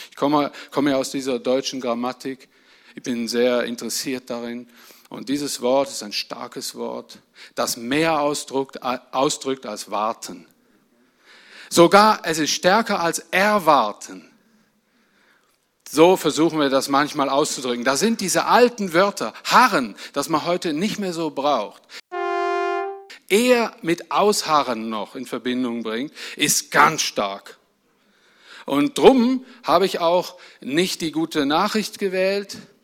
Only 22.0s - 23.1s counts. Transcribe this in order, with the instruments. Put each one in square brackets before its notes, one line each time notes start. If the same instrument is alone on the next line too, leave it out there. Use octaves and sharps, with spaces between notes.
[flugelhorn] F4 [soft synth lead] G4